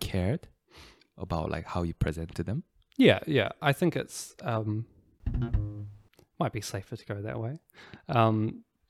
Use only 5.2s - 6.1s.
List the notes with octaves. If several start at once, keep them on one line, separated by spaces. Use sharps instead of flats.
A#2
B2
A#2
G#2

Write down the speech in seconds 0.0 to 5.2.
cared about like how you present to them. Yeah, yeah. I think it's um,